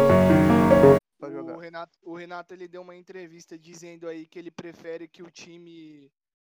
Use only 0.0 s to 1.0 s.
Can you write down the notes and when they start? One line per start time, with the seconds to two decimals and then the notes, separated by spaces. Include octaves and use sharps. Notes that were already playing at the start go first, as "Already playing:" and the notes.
Already playing: C#3 A#3 C#4
0.10 F#2
0.30 D#3
0.50 A#3
0.71 C#4
0.83 C#3